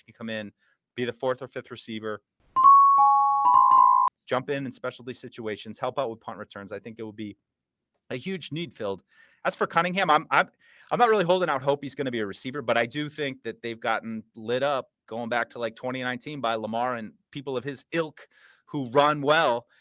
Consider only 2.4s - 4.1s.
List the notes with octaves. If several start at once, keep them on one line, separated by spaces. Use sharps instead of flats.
C6
C#6
G#5
B5
C6
C6
B5